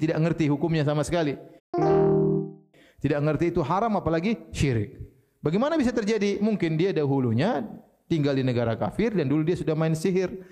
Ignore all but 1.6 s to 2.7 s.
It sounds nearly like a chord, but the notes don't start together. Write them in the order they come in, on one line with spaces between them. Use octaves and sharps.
F4 D#3 G4 D#4 G3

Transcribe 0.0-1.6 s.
tidak mengerti hukumnya sama sekali